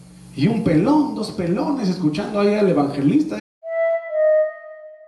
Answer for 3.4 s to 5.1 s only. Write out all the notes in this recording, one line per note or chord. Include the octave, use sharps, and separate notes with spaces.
E5
D#5